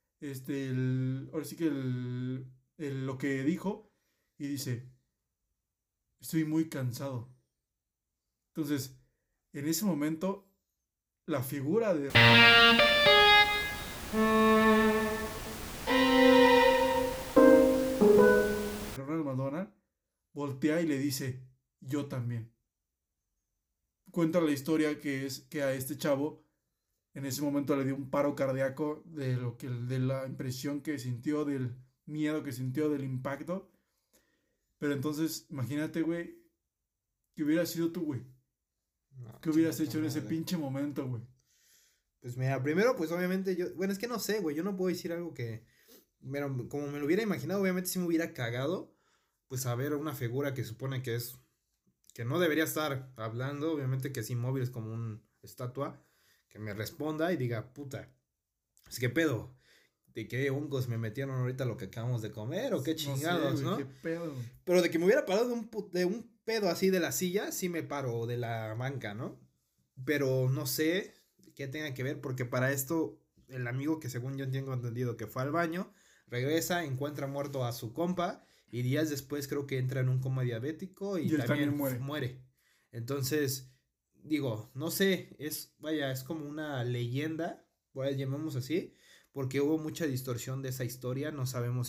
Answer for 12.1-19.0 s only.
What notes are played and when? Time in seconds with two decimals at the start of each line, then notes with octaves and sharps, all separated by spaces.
12.16 A#2
12.33 A#3
12.79 D5
13.06 G#4
14.15 A3
15.87 C4 B4 C5 A#5
17.36 C4 D4 D#4 A#4 C5
18.01 G3 A3 G#4
18.17 G#3 B4